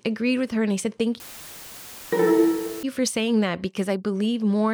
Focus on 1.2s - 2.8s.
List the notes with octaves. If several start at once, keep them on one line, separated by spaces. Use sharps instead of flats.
A#4
A4
E4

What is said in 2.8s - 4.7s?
you for saying that because I believe more